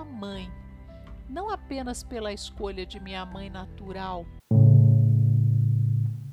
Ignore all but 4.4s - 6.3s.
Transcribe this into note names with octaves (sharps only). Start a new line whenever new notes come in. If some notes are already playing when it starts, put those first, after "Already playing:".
A2 C#3